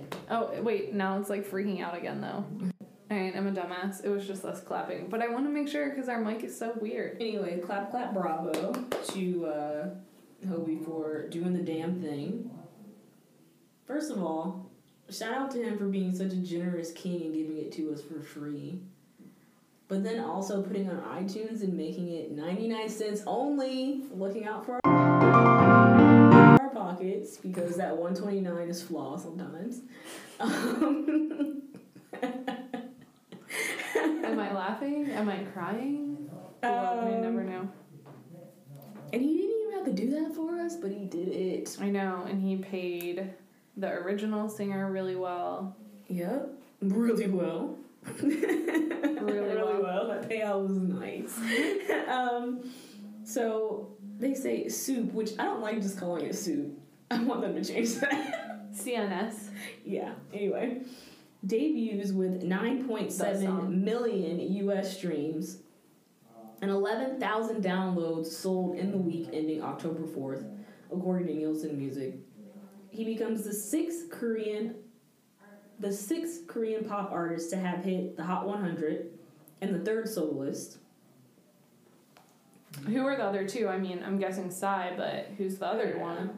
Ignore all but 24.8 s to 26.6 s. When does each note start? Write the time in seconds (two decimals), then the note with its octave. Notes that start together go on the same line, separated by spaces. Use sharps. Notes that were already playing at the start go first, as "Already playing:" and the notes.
24.84 C3 F3 D4 F4 C6
25.21 C3 A#3 F4 C6
25.34 D6
25.46 C6
25.58 A#2 G3 C4 F4 D6
25.94 A#2 A#3 D4
26.31 D3 G3 A#3 F4 A#5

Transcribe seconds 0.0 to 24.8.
Oh, wait, now it's like freaking out again though. Alright, I'm a dumbass. It was just us clapping. But I want to make sure because our mic is so weird. Anyway, clap, clap, bravo to uh, Hobi for doing the damn thing. First of all, shout out to him for being such a generous king and giving it to us for free. But then also putting on iTunes and making it 99 cents only, looking out for